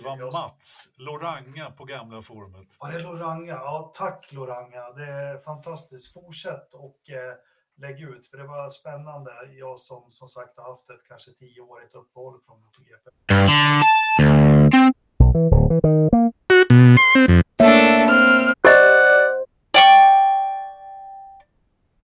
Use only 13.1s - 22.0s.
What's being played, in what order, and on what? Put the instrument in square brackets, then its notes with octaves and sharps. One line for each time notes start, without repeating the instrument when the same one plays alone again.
[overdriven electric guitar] G2
D3
A5
D2
C4
[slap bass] B1
E3
D1
E3
D#3
A#3
[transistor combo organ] F#4
B2
C6
C4
F2
[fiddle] A3 D4 [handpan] A#3 C#5 E5
[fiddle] C4 [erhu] F6
[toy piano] G4 D#5 [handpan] C5 [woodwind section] D5 [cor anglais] F#5
[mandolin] D5 G5 C#6